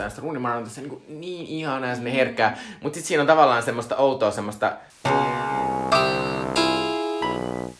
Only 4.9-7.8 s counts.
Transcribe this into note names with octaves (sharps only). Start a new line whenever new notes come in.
C#2 B2 G#3 A#3 C#4
C2
D3 G4 C5 E5 D6 D#6
E4 F4 G#4 F5
B1 B5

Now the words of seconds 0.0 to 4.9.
Ja Rooney Mara on tässä niinku niin ihana ja semmonen herkkää. Mutta sit siinä on tavallaan semmoista outoa semmoista,